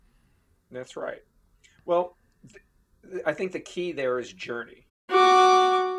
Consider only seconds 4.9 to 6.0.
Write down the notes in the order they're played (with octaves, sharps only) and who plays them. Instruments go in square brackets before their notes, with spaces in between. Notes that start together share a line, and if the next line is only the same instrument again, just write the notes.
[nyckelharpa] F#4 D6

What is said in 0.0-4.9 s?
That's right. Well, th- I think the key there is journey.